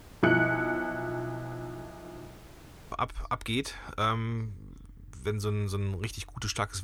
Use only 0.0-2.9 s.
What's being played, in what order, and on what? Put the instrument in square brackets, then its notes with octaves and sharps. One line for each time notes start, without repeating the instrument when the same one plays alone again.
[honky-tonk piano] B1 F3 E4 F#6 C#7